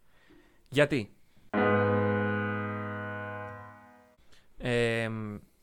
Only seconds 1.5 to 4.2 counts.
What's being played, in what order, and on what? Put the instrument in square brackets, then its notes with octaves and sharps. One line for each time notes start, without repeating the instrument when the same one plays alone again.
[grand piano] G#2 B3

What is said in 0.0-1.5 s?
Γιατί;